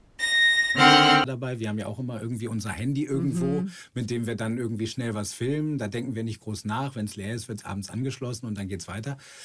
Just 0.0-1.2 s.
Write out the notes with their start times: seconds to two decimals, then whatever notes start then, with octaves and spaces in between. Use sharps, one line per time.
0.18 A#6
0.75 D3 D#3 C4 F#5 F6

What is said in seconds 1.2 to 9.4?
dabei. Wir haben ja auch immer irgendwie unser Handy irgendwo, mhm. mit dem wir dann irgendwie schnell was filmen. Da denken wir nicht groß nach. Wenn es leer ist, wird es abends angeschlossen und dann geht's weiter.